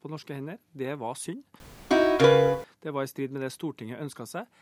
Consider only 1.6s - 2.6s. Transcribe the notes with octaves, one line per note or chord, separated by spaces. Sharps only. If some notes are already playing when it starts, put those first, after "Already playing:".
D#4 E4 F#4
C#3 A#4 B4